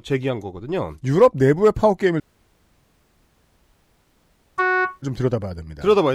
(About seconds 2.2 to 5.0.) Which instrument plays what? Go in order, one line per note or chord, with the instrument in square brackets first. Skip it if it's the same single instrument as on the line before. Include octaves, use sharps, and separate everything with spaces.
[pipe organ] F#4